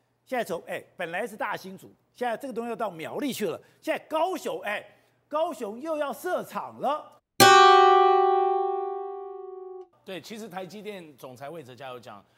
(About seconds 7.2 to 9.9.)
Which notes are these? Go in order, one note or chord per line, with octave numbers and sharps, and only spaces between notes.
F#4 G4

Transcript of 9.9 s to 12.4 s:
对，其实台积电总裁魏哲家有讲。